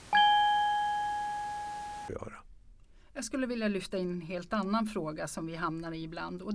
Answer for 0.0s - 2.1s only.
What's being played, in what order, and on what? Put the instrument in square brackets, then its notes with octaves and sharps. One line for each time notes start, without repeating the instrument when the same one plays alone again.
[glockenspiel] G#5 G#6 G7